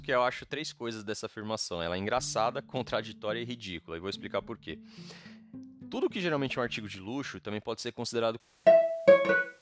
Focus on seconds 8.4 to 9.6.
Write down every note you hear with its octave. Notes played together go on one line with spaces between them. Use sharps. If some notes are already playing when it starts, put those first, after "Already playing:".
E5
C#5
C#5
B4